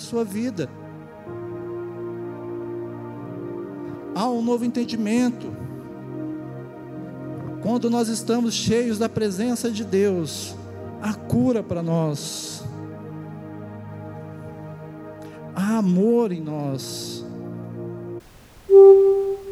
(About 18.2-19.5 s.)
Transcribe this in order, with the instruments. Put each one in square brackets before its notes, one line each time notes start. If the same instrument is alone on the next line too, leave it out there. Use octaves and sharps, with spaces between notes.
[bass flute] G4